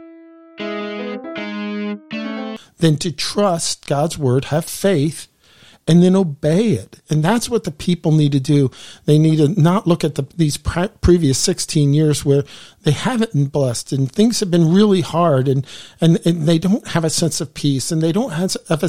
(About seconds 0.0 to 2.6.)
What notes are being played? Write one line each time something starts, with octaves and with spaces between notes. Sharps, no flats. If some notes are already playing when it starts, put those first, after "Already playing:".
Already playing: E4
G#3 E4
E4
B3
C4
E4
G#3 D#4
A3 D4
C#4
C4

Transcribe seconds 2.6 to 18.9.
than to trust God's word, have faith, and then obey it. And that's what the people need to do. They need to not look at the, these pre- previous 16 years where they haven't been blessed and things have been really hard and, and, and they don't have a sense of peace and they don't have, have a